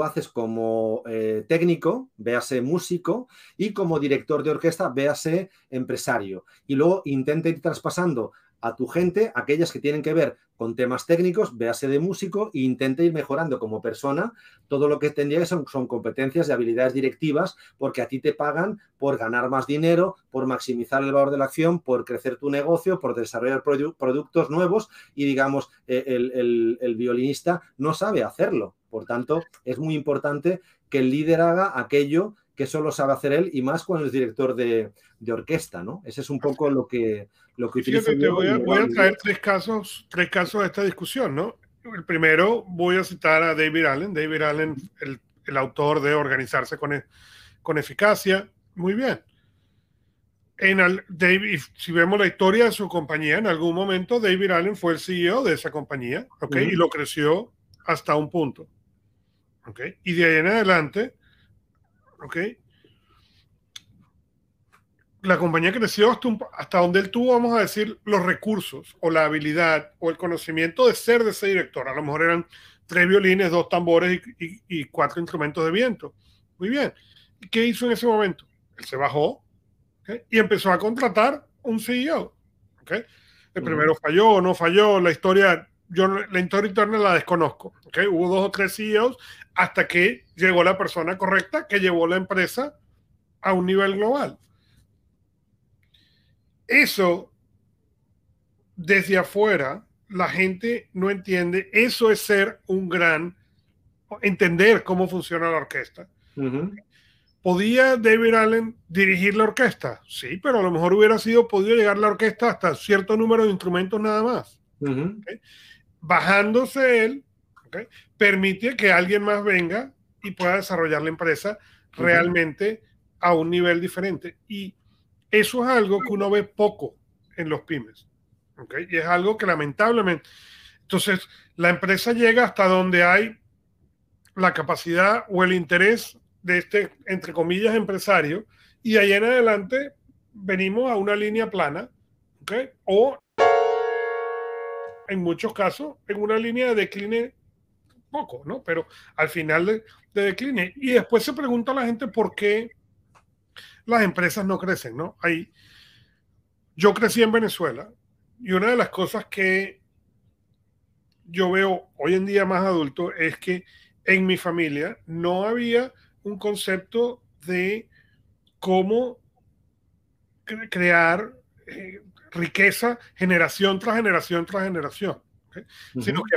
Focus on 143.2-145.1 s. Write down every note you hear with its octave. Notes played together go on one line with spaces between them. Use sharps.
A4 A#4 C#5 F5 F#5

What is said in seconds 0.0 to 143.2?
haces como eh, técnico, véase músico, y como director de orquesta, véase empresario. Y luego intenta ir traspasando a tu gente aquellas que tienen que ver con temas técnicos, véase de músico e intenta ir mejorando como persona todo lo que tendría que son, son competencias y habilidades directivas, porque a ti te pagan por ganar más dinero, por maximizar el valor de la acción, por crecer tu negocio, por desarrollar productos nuevos y digamos, eh, el, el violinista no sabe hacerlo. Por tanto, es muy importante que el líder haga aquello que solo sabe hacer él y más cuando es director de, orquesta, ¿no? Ese es un poco lo que, lo que utilizo. voy, a, traer tres casos, tres casos de esta discusión, ¿no? El primero, voy a citar a David Allen. David Allen, el, autor de Organizarse con, e, con Eficacia. Muy bien. En David, si vemos la historia de su compañía, en algún momento David Allen fue el CEO de esa compañía, ¿ok? Y lo creció hasta un punto. Y de ahí en adelante, ¿ok? La compañía creció hasta, hasta donde él tuvo, vamos a decir, los recursos o la habilidad o el conocimiento de ser de ese director. A lo mejor eran tres violines, dos tambores y, cuatro instrumentos de viento. Muy bien. ¿Y qué hizo en ese momento? Él se bajó y empezó a contratar un CEO. ¿okay? El primero falló o no falló, la historia yo la historia interna la desconozco. ¿okay? Hubo dos o tres CEOs hasta que llegó la persona correcta que llevó la empresa a un nivel global. Eso, desde afuera, la gente no entiende. Eso es ser un gran, entender cómo funciona la orquesta. ¿Podía David Allen dirigir la orquesta? Sí, pero a lo mejor hubiera sido podido llegar la orquesta hasta cierto número de instrumentos nada más. Bajándose él, permite que alguien más venga y pueda desarrollar la empresa realmente a un nivel diferente. Y eso es algo que uno ve poco en los pymes. Y es algo que lamentablemente... Entonces, la empresa llega hasta donde hay la capacidad o el interés de este, entre comillas, empresario, y ahí en adelante venimos a una línea plana, o